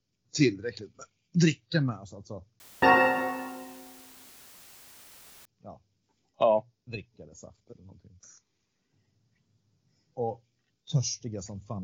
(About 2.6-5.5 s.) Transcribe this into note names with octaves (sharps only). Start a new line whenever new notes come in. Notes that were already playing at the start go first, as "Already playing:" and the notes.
C4 F#4 A#4 A5 A#5